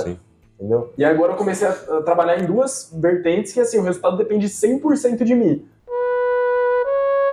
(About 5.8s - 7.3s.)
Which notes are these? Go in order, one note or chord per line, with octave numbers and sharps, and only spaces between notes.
B4
C#5